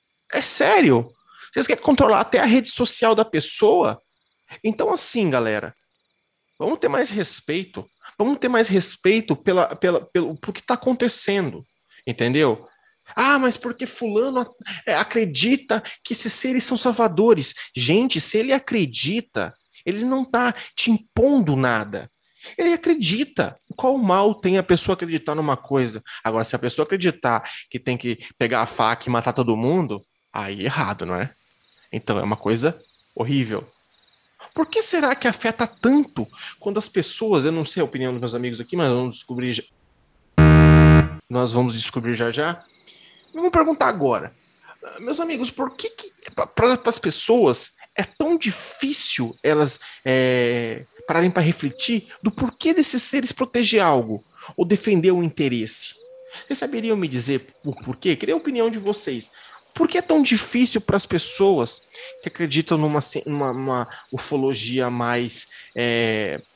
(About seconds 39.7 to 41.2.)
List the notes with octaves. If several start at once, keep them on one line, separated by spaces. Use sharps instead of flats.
D#2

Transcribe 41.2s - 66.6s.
nós vamos descobrir já já. Vamos perguntar agora. Meus amigos, por que, que para as pessoas é tão difícil elas é, pararem para refletir do porquê desses seres proteger algo ou defender um interesse? Vocês saberiam me dizer o porquê? Queria a opinião de vocês. Por que é tão difícil para as pessoas que acreditam numa, numa ufologia mais é,